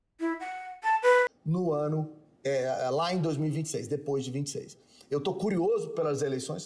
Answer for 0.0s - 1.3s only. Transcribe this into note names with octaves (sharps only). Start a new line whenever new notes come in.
E4
F#5
A5
B4